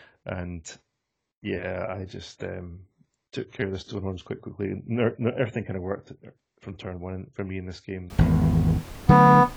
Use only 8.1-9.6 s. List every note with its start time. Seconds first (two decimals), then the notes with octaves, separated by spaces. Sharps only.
8.19 G#1 E2
9.09 D3 F#3 A3 B3